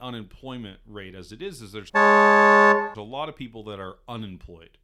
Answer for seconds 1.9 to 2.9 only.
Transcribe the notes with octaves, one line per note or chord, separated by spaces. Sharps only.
G#3 C#5 A5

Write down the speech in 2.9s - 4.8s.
a lot of people that are unemployed